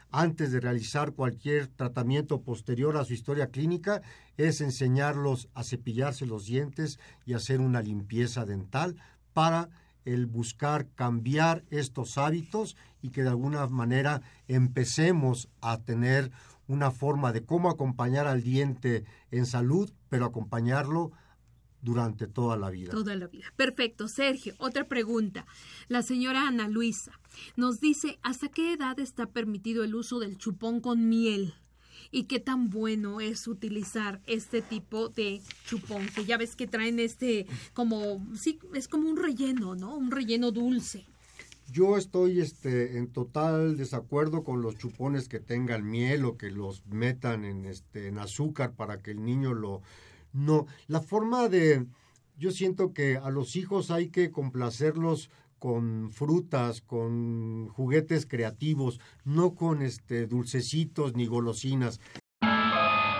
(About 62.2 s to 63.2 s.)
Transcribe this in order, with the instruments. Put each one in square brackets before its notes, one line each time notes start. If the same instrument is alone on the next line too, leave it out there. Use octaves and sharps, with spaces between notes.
[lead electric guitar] G#2 D4 [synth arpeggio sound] A3 F6 C7 [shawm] E4
[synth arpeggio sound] C5 E5 [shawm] D#6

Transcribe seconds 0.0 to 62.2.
antes de realizar cualquier tratamiento posterior a su historia clínica es enseñarlos a cepillarse los dientes y hacer una limpieza dental para el buscar cambiar estos hábitos y que de alguna manera empecemos a tener una forma de cómo acompañar al diente en salud, pero acompañarlo durante toda la vida. Toda la vida. Perfecto. Sergio, otra pregunta. La señora Ana Luisa nos dice, ¿hasta qué edad está permitido el uso del chupón con miel? ¿Y qué tan bueno es utilizar este tipo de chupón? Que ya ves que traen este como, sí, es como un relleno, ¿no? Un relleno dulce. Yo estoy este, en total desacuerdo con los chupones que tengan miel o que los metan en, este, en azúcar para que el niño lo, no, la forma de, yo siento que a los hijos hay que complacerlos con frutas, con juguetes creativos, no con este dulcecitos ni golosinas.